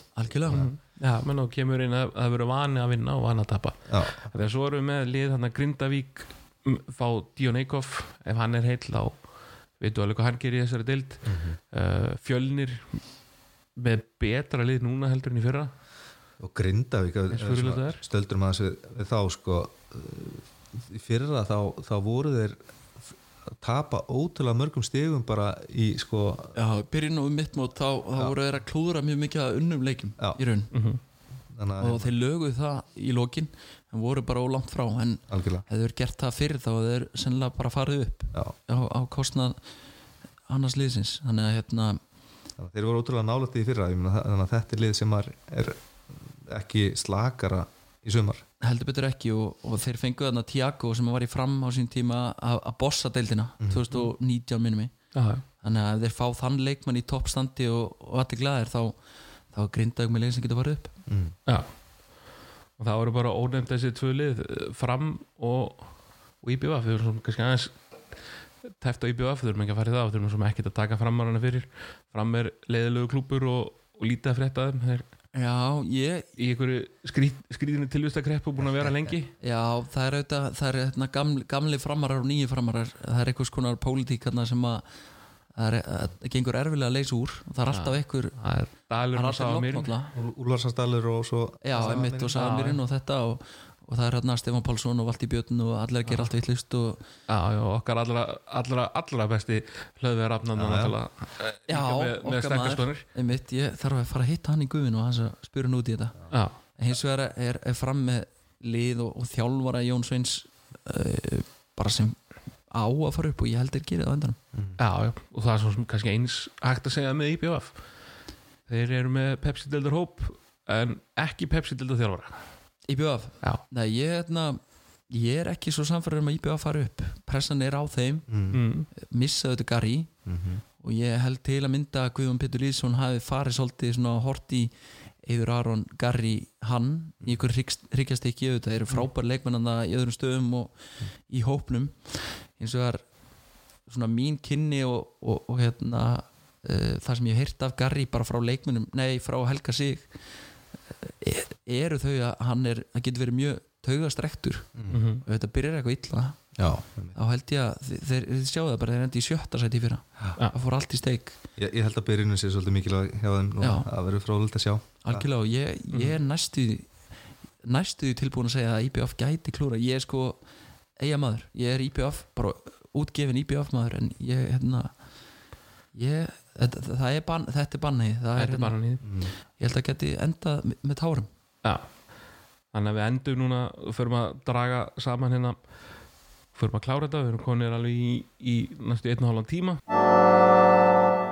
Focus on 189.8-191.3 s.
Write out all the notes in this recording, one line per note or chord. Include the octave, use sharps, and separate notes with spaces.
G#2 F#3 A#3 D4 E5 A5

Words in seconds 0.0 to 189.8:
algjörlega. Já, menn þá kemur inn að það verður vani að vinna og vani að tapa. Þegar svo erum við með lið hann að Grindavík fá Dion Eikhoff ef hann er heill þá veitu alveg hvað hann gerir í þessari dild uh, fjölnir með betra lið núna heldur en í fyrra. Og Grindavík stöldur maður við þá sko í fyrra þá, þá voru þeir að tapa ótrúlega mörgum stigum bara í sko já, byrjun og um mitt mót þá, þá voru þeir að klúðra mjög mikið að unnum leikum Já. í raun. Þannig að og þeir löguðu það í lokin en voru bara ólangt frá en algjörlega. hefðu þeir gert það fyrir þá hefðu þeir sennilega bara farið upp á, á kostnað annars liðsins. Þannig að hérna þeir voru ótrúlega nálætti í fyrra. Ég meina, það- þannig að þetta er lið sem er, er ekki slakara í sumar. Heldur betur ekki og, og þeir fengu þarna Tiago sem var í fram á sín tíma að, bossa deildina 2019 minnum mig. Já, já. þannig að ef þeir fá þann leikmann í toppstandi og, og allir glæðir þá, þá grindaug með leik sem getur farið upp. Mm. já. Og það voru bara ónefnd þessi tvö lið eh, fram og, og við erum svona kannski aðeins tæft á IBF, þurfum ekki að fara í það og þurfum svona ekkert að taka framarana fyrir. Fram er leiðilegu klúpur og, og lítið að frétta þeim. Þeir já, ég, í einhverju skrít, skrítinu tilvistakreppu búin að vera lengi. Já það er auðvitað það er hérna, gamli, gamli framarar og nýju framarar. Það er einhvers konar pólitík sem að það er, að, gengur erfilega að leysa úr. Það er alltaf einhver það er dalur það er og alltaf náttúrulega. Úlfarsastalur og svo Já, einmitt og Samirinn og þetta og, og það er hérna Stefán Pálsson og Valdi Björn og allir að gera allt vittlust og já, já, okkar allra, allra, allra besti náttúrulega eh, já, okkar sterkastónir einmitt, ég þarf að fara að hitta hann í guðinu og hans að spura hann út í þetta. Hins vegar er, er fram með lið og, og þjálfara Jón Sveins uh, bara sem á að fara upp og ég held þeir gerið á endanum. Já, já, og það er svo sem kannski eins hægt að segja með IBF þeir eru með Pepsi-deldur hóp en ekki Pepsi-deldur þjálfara. IBF, já, nei ég, hérna, ég er ekki svo samfæður um að IBF fara upp. Pressan er á þeim, mm. missaðu þetta Gary. Og ég held til að mynda að Guðjón Pétur Lýðsson hafi farið svolítið svona hort í Eður Aron, Garri, hann í ykkur ríkjast ekki auðvitað, þeir eru frábær leikmennanda í öðrum stöðum og í hópnum eins og það er svona mín kynni og, og, og hérna uh, það sem ég hef heyrt af Garri bara frá leikmennum, nei frá Helga Sig uh, eru þau að hann er, það getur verið mjög taugastrektur. Mm og þetta byrjar eitthvað illa. Já, þá held ég að þe- þeir, þeir sjáu það bara þeir endi í sjötta sæti í fyrra. Já. það fór allt í steik. Ég, ég held að byrjunum sé svolítið mikilvæg hjá þeim og það verður fróðilegt að sjá. Algjörlega og ég, ég er næstu næstu því tilbúin að segja að IBF gæti klúra, ég er sko eiga maður, ég er IBF bara útgefin IBF maður en ég hérna ég, þetta, það er bann, þetta er bannið það er, þetta er hérna, mm. ég held að geti endað með, tárum. Já, þannig að við endum núna og förum að draga saman hérna förum að klára þetta, við erum konir alveg í, í næstu einn og hálfan tíma